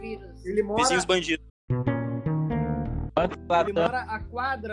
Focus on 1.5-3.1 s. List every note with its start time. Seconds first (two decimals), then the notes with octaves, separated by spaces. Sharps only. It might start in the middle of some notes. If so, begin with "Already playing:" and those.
1.70 B2
1.86 A#2 C#4
2.26 D#3
2.50 D2 A#3
2.85 D#1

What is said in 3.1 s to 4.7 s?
quantos ele mora a quadra.